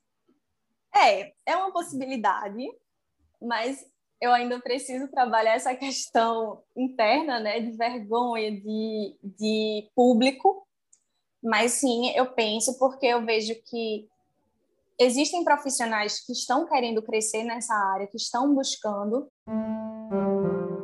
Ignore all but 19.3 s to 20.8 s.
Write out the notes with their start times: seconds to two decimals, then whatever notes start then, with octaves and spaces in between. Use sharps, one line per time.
19.48 A3
20.11 G3
20.43 F3